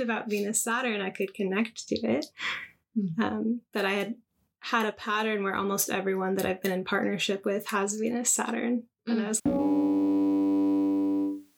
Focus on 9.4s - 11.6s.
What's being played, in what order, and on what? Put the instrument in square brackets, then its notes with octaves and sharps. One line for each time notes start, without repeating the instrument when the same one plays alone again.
[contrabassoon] B1 [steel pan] C#4
[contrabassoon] G2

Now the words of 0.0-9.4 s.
about Venus Saturn, I could connect to it. Mm-hmm. Um, that I had had a pattern where almost everyone that I've been in partnership with has Venus Saturn. And mm. I was